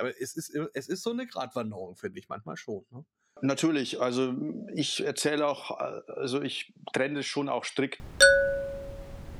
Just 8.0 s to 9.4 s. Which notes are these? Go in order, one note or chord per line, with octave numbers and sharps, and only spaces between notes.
C#5 F#6